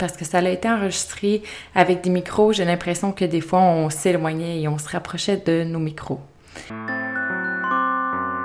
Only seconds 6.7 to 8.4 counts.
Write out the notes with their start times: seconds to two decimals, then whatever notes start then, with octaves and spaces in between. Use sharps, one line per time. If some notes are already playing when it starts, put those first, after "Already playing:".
Already playing: A2 A3
6.88 C4 A6
7.16 F#6
7.30 F#3
7.44 F#6
7.64 C6
7.71 C4 D6
8.13 F#2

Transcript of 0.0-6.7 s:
parce que ça a été enregistré avec des micros. J'ai l'impression que des fois, on s'éloignait et on se rapprochait de nos micros.